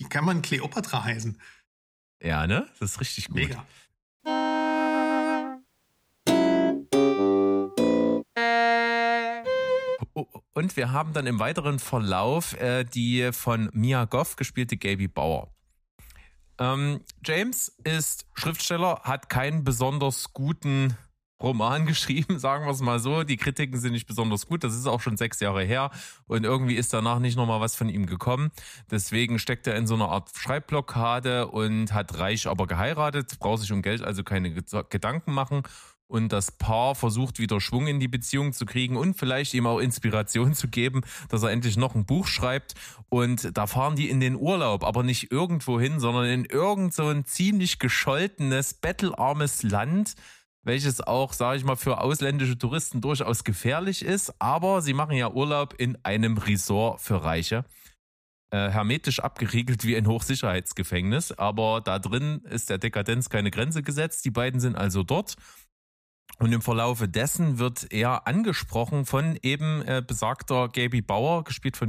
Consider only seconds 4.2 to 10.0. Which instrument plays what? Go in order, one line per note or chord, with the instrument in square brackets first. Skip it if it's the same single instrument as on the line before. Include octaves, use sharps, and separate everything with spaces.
[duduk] C4 [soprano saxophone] D#4
[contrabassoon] C#2 [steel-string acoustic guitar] F#3 E4
[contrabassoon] C#3 [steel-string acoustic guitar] G4
[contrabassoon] G2
[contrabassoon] A#1 [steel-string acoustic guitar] B4
[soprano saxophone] A#3 [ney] F5
[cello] C5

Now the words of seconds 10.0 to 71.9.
Und wir haben dann im weiteren Verlauf äh, die von Mia Goff gespielte Gaby Bauer. Ähm, James ist Schriftsteller, hat keinen besonders guten Roman geschrieben, sagen wir es mal so. Die Kritiken sind nicht besonders gut. Das ist auch schon sechs Jahre her. Und irgendwie ist danach nicht nochmal was von ihm gekommen. Deswegen steckt er in so einer Art Schreibblockade und hat reich aber geheiratet, braucht sich um Geld also keine Gedanken machen. Und das Paar versucht wieder Schwung in die Beziehung zu kriegen und vielleicht ihm auch Inspiration zu geben, dass er endlich noch ein Buch schreibt. Und da fahren die in den Urlaub, aber nicht irgendwo hin, sondern in irgend so ein ziemlich gescholtenes, bettelarmes Land welches auch, sage ich mal, für ausländische Touristen durchaus gefährlich ist. Aber sie machen ja Urlaub in einem Resort für Reiche. Äh, hermetisch abgeriegelt wie ein Hochsicherheitsgefängnis. Aber da drin ist der Dekadenz keine Grenze gesetzt. Die beiden sind also dort. Und im Verlaufe dessen wird er angesprochen von eben äh, besagter Gaby Bauer, gespielt von